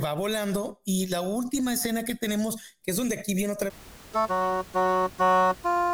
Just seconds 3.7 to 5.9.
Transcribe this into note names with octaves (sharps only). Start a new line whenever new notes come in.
A3 A4
F#3 F#4
F#3 F#4
F#3 F#4
F4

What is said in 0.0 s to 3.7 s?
va volando y la última escena que tenemos, que es donde aquí viene otra